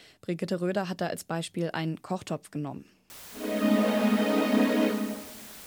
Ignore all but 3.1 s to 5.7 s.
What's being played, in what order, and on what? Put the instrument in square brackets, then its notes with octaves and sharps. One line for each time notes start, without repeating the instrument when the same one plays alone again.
[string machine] G#3 A3 B3 C#4 D#4 D#5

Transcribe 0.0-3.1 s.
Brigitte Röder hat da als Beispiel einen Kochtopf genommen.